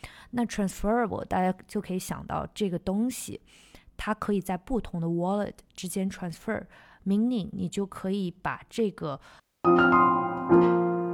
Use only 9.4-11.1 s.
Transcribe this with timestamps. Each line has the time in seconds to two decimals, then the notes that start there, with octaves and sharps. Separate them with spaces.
9.64 F3 C4 F4 D#6
9.79 F6
9.92 C6 D#6
10.49 F3 A#3 F4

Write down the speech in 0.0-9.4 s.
那 transferable 大家就可以想到这个东西，它可以在不同的 wallet 之间 transfer，meaning 你就可以把这个